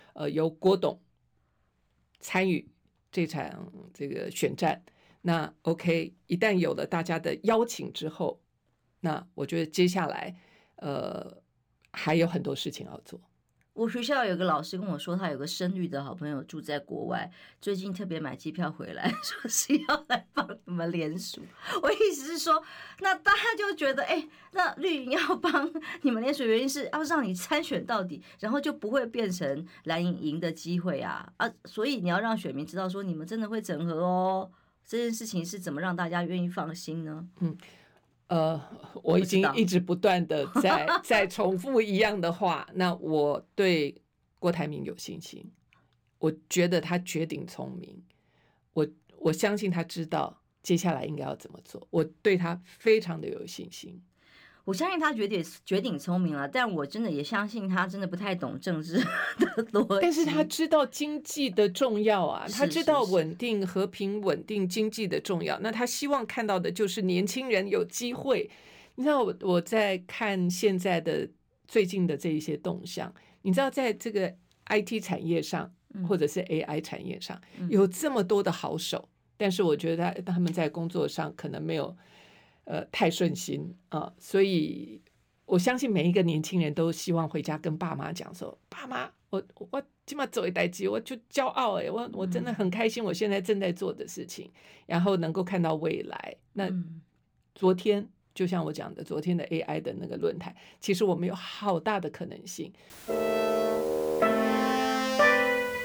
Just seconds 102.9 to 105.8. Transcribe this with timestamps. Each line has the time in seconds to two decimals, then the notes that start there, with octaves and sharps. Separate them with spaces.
103.09 D#2 A3 E5
104.22 A3 C4 E5
105.19 B4 D5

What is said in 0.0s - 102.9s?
呃，由郭董参与这场这个选战。那 OK，一旦有了大家的邀请之后，那我觉得接下来呃还有很多事情要做。我学校有个老师跟我说，他有个深绿的好朋友住在国外，最近特别买机票回来， 说是要来帮你们联署。我意思是说，那大家就觉得，哎，那绿营要帮你们联署，原因是要让你参选到底，然后就不会变成蓝营赢的机会啊啊！所以你要让选民知道，说你们真的会整合哦。这件事情是怎么让大家愿意放心呢？嗯。呃，我已经一直不断的在 在重复一样的话。那我对郭台铭有信心，我觉得他绝顶聪明，我我相信他知道接下来应该要怎么做，我对他非常的有信心。我相信他绝顶绝顶聪明了，但我真的也相信他真的不太懂政治的逻辑。但是他知道经济的重要啊，他知道稳定、和平、稳定经济的重要。那他希望看到的就是年轻人有机会。你知道，我我在看现在的最近的这一些动向，你知道，在这个 IT 产业上，或者是 AI 产业上，有这么多的好手，但是我觉得他他们在工作上可能没有。呃，太顺心啊，所以我相信每一个年轻人都希望回家跟爸妈讲说：“爸妈，我我起码走一代机，我就骄傲欸，我我真的很开心，我现在正在做的事情，然后能够看到未来。”那昨天。就像我讲的，昨天的 AI 的那个论坛，其实我们有好大的可能性。